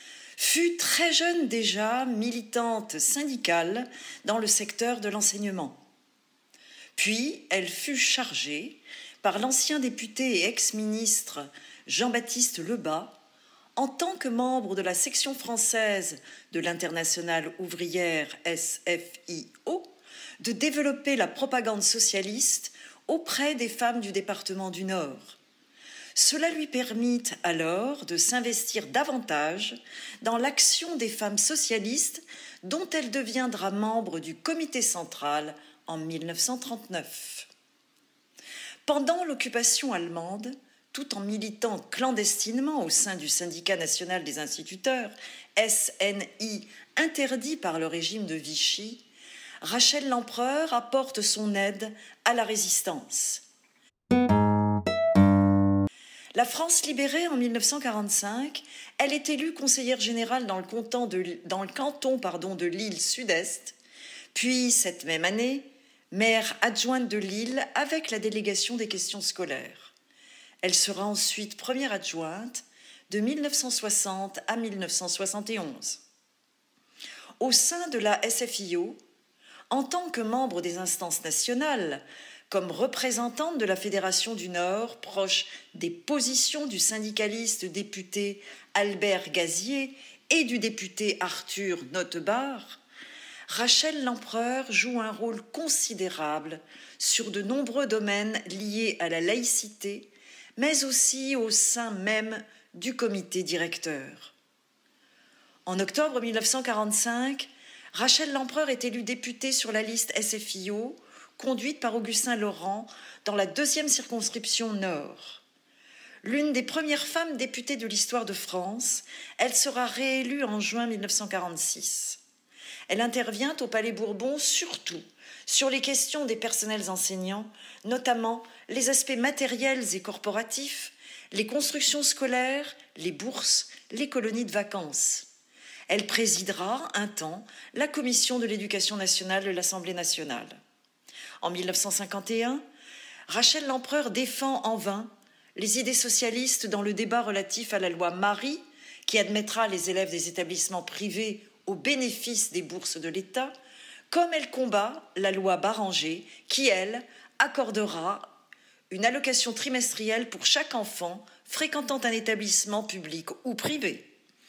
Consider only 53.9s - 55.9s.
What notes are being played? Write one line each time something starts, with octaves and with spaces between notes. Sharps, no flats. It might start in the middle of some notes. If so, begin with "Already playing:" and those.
B3
G#2
E5
G2